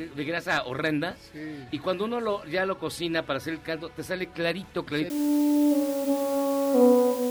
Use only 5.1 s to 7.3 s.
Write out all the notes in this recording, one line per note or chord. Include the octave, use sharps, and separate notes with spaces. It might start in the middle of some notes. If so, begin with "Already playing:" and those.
Already playing: D4
C#4
C#4
B3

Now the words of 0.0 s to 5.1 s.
de grasa horrenda. Sí. Y cuando uno lo, ya lo cocina para hacer el caldo, te sale clarito, clarito